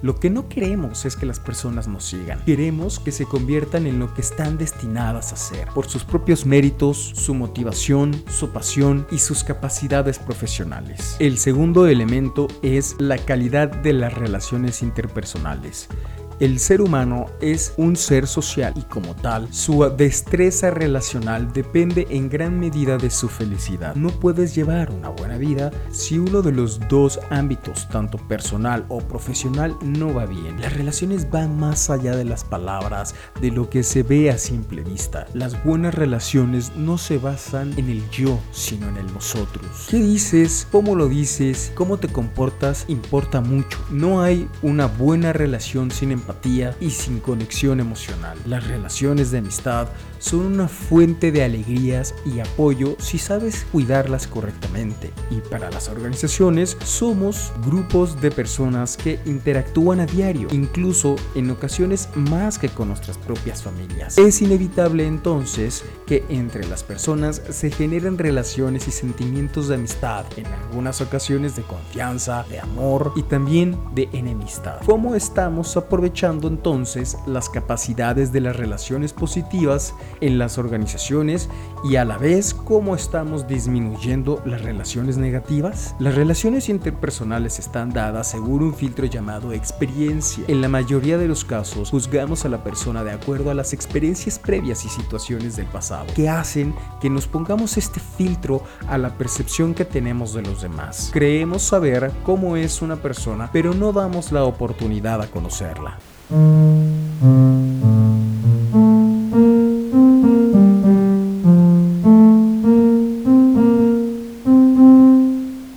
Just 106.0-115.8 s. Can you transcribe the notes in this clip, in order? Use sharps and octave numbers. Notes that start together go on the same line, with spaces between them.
D#3
C3
A2
A#2
A3
A#3
C4
A#3
G3
G3
F3
A3
A#3
C4
A#3
C4
C4